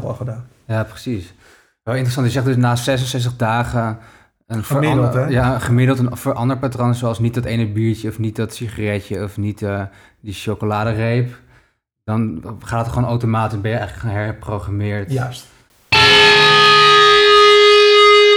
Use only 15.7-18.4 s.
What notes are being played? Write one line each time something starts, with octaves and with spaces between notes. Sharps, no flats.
G#4 A5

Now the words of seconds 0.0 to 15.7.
al gedaan. Ja, precies. Wel interessant. Je zegt dus na 66 dagen een Gemiddeld, hè? Ja, gemiddeld een verander patroon, zoals niet dat ene biertje of niet dat sigaretje of niet eh, die chocoladereep. Dan gaat het gewoon automatisch, ben je eigenlijk geherprogrammeerd Juist.